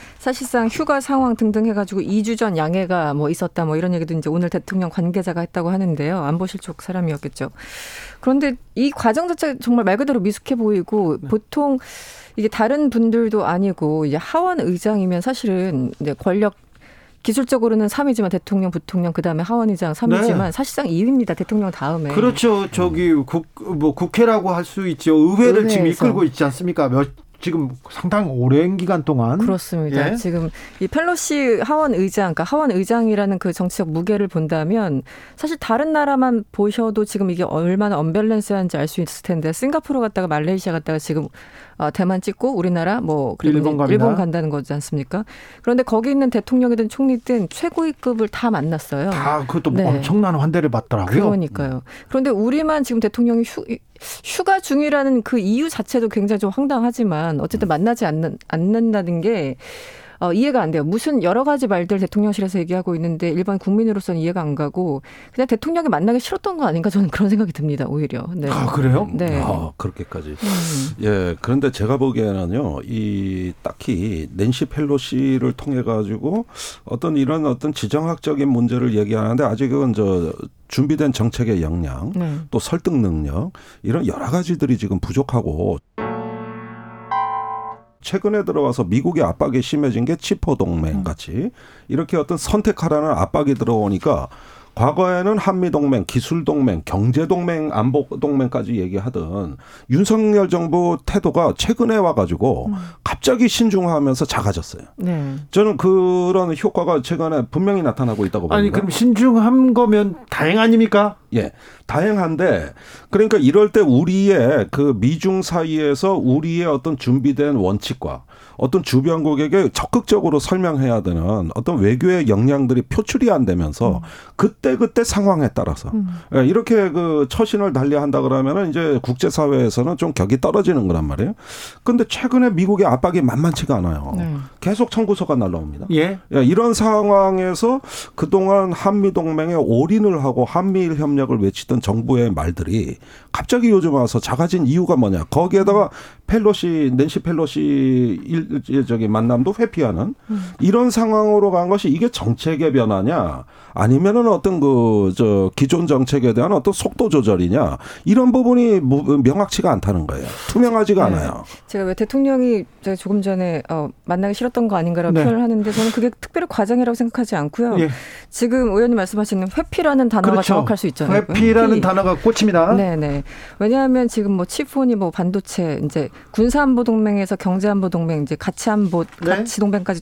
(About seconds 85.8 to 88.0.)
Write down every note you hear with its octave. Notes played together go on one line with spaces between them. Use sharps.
A#2 F#3 A3
G5 B5 C6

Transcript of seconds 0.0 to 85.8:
사실상 휴가 상황 등등 해가지고 2주 전 양해가 뭐 있었다 뭐 이런 얘기도 이제 오늘 대통령 관계자가 했다고 하는데요. 안보실 쪽 사람이었겠죠. 그런데 이 과정 자체 정말 말 그대로 미숙해 보이고 네. 보통 이게 다른 분들도 아니고 이제 하원 의장이면 사실은 이제 권력 기술적으로는 3위지만 대통령, 부통령 그다음에 하원의장 3위지만 네. 사실상 2위입니다. 대통령 다음에. 그렇죠. 저기 국뭐 국회라고 할수 있죠. 의회를 의회에서. 지금 이끌고 있지 않습니까? 몇 지금 상당히 오랜 기간 동안 그렇습니다. 예? 지금 이 펠로시 하원 의장, 그러니까 하원 의장이라는 그 정치적 무게를 본다면 사실 다른 나라만 보셔도 지금 이게 얼마나 언밸런스한지 알수 있을 텐데 싱가포르 갔다가 말레이시아 갔다가 지금 어, 대만 찍고 우리나라 뭐 일본, 일본 간다는 거지 않습니까? 그런데 거기 있는 대통령이든 총리든 최고위급을 다 만났어요. 다 그것도 뭐 네. 엄청난 환대를 받더라고요. 그러니까요. 그런데 우리만 지금 대통령이 휴, 휴가 중이라는 그 이유 자체도 굉장히 좀 황당하지만 어쨌든 만나지 않는 않는다는 게 어, 이해가 안 돼요. 무슨 여러 가지 말들 대통령실에서 얘기하고 있는데 일반 국민으로서는 이해가 안 가고 그냥 대통령이 만나기 싫었던 거 아닌가 저는 그런 생각이 듭니다. 오히려. 네. 아 그래요? 네. 아 그렇게까지. 음. 예. 그런데 제가 보기에는요, 이 딱히 낸시 펠로시를 통해 가지고 어떤 이런 어떤 지정학적인 문제를 얘기하는데 아직은 저 준비된 정책의 역량, 네. 또 설득 능력 이런 여러 가지들이 지금 부족하고